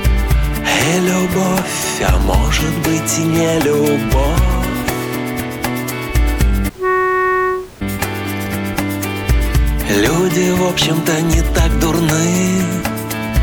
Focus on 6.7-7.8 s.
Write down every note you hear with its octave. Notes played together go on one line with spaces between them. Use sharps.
F#4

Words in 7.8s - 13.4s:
Люди, в общем-то, не так дурны